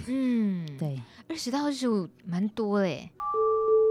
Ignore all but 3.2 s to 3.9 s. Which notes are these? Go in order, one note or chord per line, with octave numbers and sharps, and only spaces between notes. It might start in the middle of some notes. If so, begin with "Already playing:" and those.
Already playing: G#5 D6
A4
A4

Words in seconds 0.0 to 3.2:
嗯， 对，二十到二十五蛮多嘞。